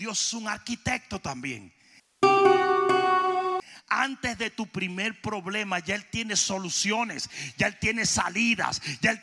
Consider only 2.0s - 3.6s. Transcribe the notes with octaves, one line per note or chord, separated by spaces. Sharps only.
G4
F#4
F#4